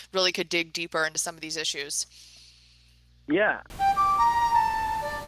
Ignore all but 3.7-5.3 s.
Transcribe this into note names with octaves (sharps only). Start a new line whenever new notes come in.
G5
D6
A#5
A5
D5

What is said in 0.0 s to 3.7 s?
really could dig deeper into some of these issues. Yeah.